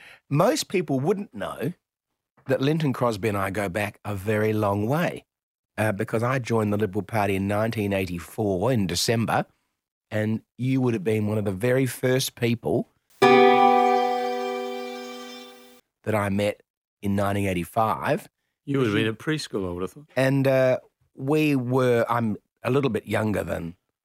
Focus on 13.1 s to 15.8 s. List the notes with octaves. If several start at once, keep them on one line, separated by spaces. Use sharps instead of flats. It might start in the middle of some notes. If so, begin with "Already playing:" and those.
B3 G4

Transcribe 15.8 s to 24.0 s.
that I met in 1985. You would have been at preschool, I would have thought. And uh, we were, I'm a little bit younger than